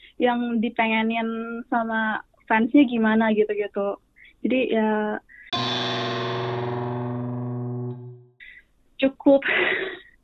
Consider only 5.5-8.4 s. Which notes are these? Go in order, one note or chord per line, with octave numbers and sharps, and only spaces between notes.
B2 F4